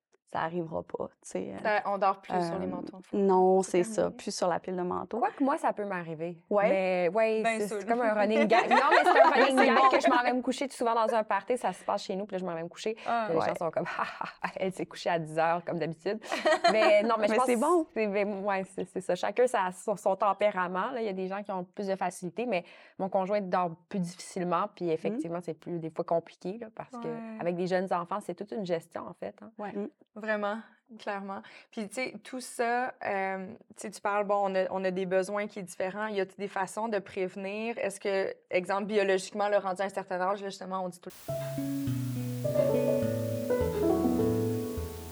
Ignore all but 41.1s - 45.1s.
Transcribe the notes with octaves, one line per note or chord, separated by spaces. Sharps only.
C#3 E5
C#4
B2
B3
C#3 D5
D5
C#5
A4
B3 B4
C#5
A2
B3
B4
E2 A4
G#4
E4
F#3 F#4
B3
A2 A3
B3
E2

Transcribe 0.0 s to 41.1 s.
ça arrivera pas. tu sais. Ben, on dort plus sur les Euh, manteaux. Non, c'est ça. Plus sur la pile de manteaux. Quoi que moi, ça peut m'arriver. Ouais. Mais ouais, Ben c'est comme un running gag. Non, mais c'est un running gag bon. que je m'en vais me coucher. Souvent dans un party, ça se passe chez nous, puis là, je m'en vais me coucher. Ah, les ouais. gens sont comme, Ah, ah, elle s'est couchée à 10 heures, comme d'habitude. Mais non, mais je Mais pense c'est que bon. c'est ouais, c'est ça. Chacun a son, son tempérament. Là. Il y a des gens qui ont plus de facilité, mais mon conjoint dort plus difficilement. Puis effectivement, c'est plus des fois compliqué, là, parce Ouais. que avec des jeunes enfants, c'est toute une gestion, en fait. hein. Vraiment, clairement. Puis, tu sais, tout ça, euh, tu parles, bon, on a, on a des besoins qui sont différents. Y a des façons de prévenir? Est-ce que, exemple, biologiquement, le rendu à un certain âge, là, justement, on dit tout